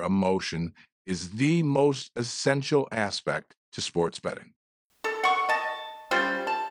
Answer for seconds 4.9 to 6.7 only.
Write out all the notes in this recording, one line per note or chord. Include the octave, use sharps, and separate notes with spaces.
A4
F#5 C#6
D#5 A5
G3 C#4 F4 C5
A5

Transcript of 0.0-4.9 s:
emotion is the most essential aspect to sports betting.